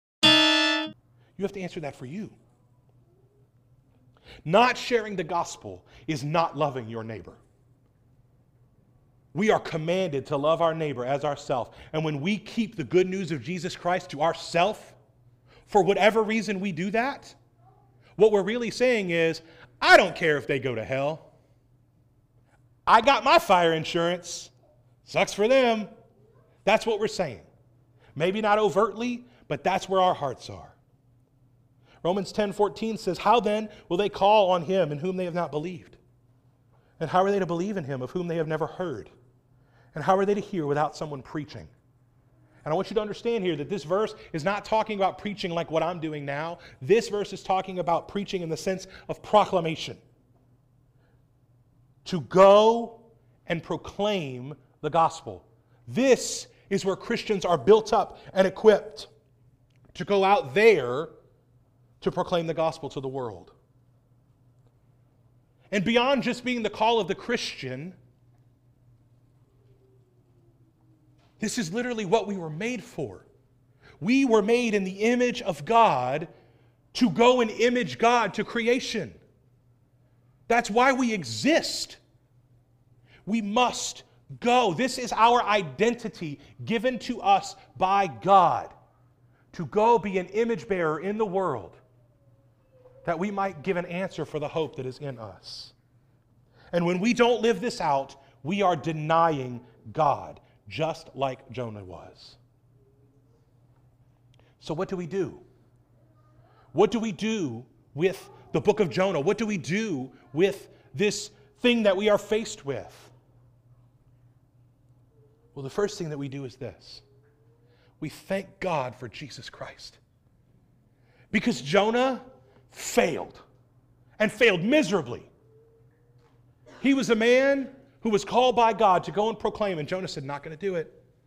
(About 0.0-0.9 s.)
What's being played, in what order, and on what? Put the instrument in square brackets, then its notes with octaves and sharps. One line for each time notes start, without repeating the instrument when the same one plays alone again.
[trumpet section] D4 E5 A5 [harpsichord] D#4